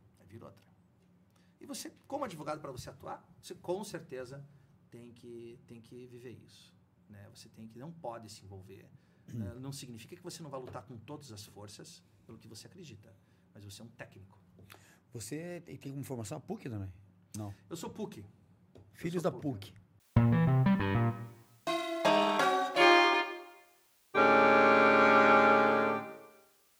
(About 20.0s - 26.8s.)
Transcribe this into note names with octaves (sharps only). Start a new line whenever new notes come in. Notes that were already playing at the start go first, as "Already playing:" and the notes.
A#2
E3
C3
G3
G2
A#2
E4
G3 A3 D#4 G#5
C4 C#4 F#4
D#4 F4 G4 C#5
A2 D3 G#3 C#4 G4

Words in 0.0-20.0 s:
Aí vira outra. E você, como advogado, para você atuar, você com certeza tem que, tem que viver isso. Né? Você tem que não pode se envolver. Né? Não significa que você não vai lutar com todas as forças pelo que você acredita, mas você é um técnico. Você tem tem como formação a PUC também? Não. Eu sou PUC. Filhos sou da PUC. PUC.